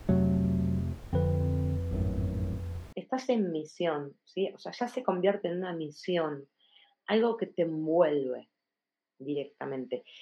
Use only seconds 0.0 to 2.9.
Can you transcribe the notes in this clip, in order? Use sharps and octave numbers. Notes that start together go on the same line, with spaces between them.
F2 C3 F#3 A3
F2 D3 C4 B4
G#1 F#2 A2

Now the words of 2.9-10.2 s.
Estás en misión, ¿sí? O sea, ya se convierte en una misión, algo que te envuelve directamente